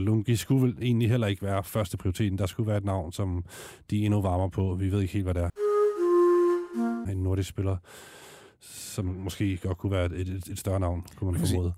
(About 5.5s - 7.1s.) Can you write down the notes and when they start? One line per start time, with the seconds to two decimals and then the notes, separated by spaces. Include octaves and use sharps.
5.58 G#4
5.97 F4
6.75 A#3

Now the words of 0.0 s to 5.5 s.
Lungi skulle vel egentlig heller ikke være første prioriteten. Der skulle være et navn, som de endnu varmer på. Vi ved ikke helt, hvad det er.